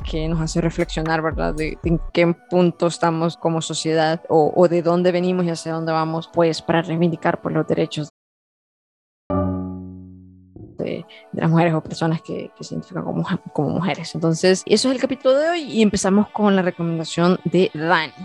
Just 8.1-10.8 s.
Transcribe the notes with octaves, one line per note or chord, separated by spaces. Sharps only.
F#2 D5